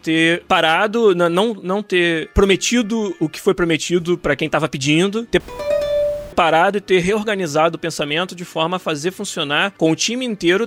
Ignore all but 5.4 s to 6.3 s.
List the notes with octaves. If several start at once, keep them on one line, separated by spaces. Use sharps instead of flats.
B4
D5
D#5
D5